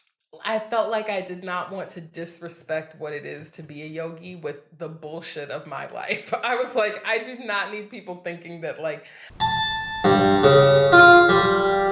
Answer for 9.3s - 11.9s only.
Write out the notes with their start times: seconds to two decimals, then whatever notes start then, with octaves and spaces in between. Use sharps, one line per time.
9.40 A5
10.04 G2
10.43 C#3
10.92 F4
11.29 G3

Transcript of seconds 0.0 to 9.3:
I felt like I did not want to disrespect what it is to be a yogi with the bullshit of my life. I was like, I do not need people thinking that like